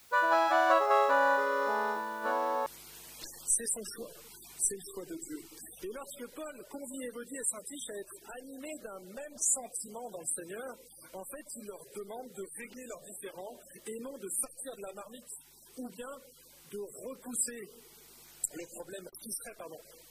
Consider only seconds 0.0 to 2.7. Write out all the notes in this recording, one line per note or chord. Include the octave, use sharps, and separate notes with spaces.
B4 D5
E4
E5 G#5
E4 D5 F#5
C#5 E5
G#4
C#5 E5
C#4 B4 D5
G#4
A3
E4
B3 A4 C#5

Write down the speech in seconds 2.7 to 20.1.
C'est son choix. C'est le choix de Dieu. Et lorsque Paul convie Évodie et Saint-Tiche à être animés d'un même sentiment dans le Seigneur, en fait, il leur demande de régler leurs différends et non de sortir de la marmite ou bien de repousser le problème, qui serait, pardon,